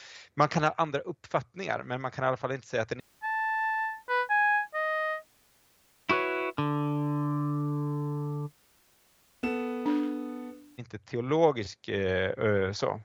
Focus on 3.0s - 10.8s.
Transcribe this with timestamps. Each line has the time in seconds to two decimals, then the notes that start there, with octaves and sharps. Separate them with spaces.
3.23 A5
4.09 B4
4.30 G#5
4.74 D#5
6.10 E4 F#4 G4 B4 C#5
6.58 D3
9.43 B3 A4 E7
9.86 D4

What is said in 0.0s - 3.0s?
man kan ha andra uppfattningar men man kan i alla fall inte säga att den